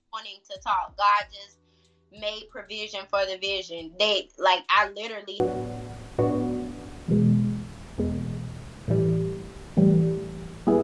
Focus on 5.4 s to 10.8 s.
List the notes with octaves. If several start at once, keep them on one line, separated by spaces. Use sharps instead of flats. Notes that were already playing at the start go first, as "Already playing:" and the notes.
Already playing: A2 F#3 B3 D4 F#4
A2 F#3 B3 D4 F#4
E2 B2 G#3
E2 B2 G#3
A2 E3 G3
A2 E3 G3
A#2 G3 B3 E4 G#4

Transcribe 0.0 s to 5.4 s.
wanting to talk. God just made provision for the vision. They like I literally